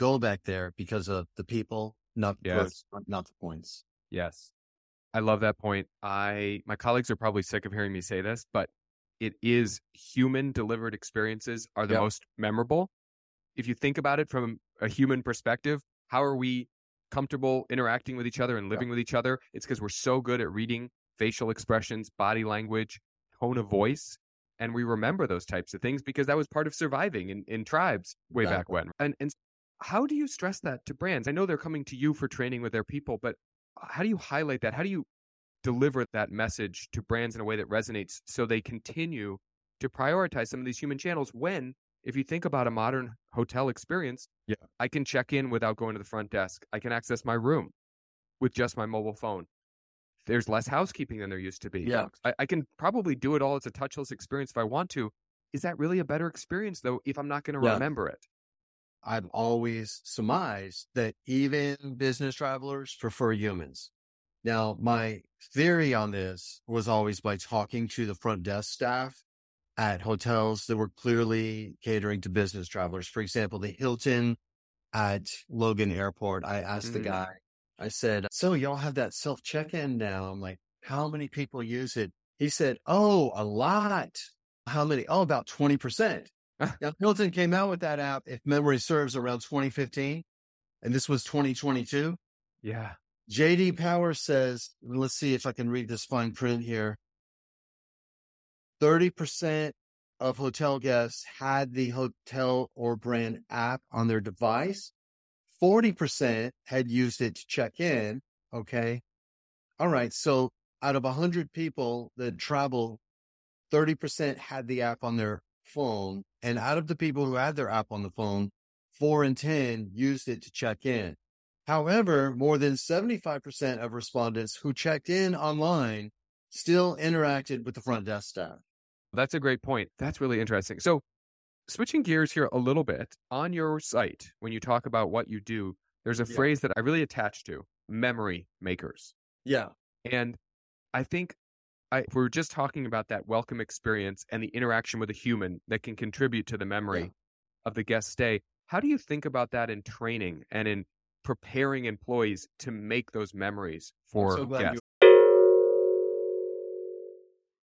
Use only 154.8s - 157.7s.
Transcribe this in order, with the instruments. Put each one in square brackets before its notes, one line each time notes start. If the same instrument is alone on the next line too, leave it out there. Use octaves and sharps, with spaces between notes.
[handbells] F#4 G#4 A#4 C5 C#5